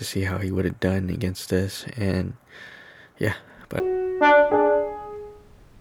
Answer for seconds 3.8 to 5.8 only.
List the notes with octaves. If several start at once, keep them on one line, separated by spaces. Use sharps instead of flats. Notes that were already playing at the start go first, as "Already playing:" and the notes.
Already playing: F#4
D4
D4 G#4